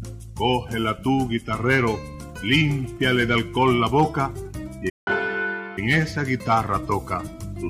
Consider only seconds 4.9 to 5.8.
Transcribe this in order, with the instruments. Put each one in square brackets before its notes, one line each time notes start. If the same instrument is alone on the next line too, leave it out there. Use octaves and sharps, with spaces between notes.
[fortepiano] G3 F4 A4 [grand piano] F#6